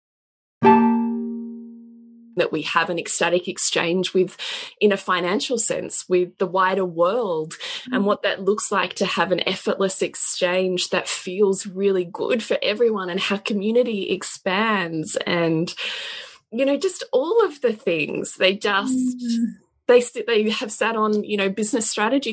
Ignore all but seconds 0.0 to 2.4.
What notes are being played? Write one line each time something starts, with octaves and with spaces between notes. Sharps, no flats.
A#3 G4 A5